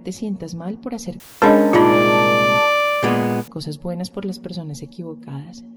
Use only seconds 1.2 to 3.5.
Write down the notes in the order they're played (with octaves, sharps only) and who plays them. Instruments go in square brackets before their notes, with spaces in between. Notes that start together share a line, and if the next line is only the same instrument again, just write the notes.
[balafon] G#3 D4 D#5 [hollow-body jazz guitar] C#4 C5 [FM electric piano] G#4 A#4 A5
[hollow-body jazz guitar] C2 A#2 G#3 [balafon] D#4 F4 [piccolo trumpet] D5
[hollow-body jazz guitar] A#2 G#3 B3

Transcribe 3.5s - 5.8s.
cosas buenas por las personas equivocadas,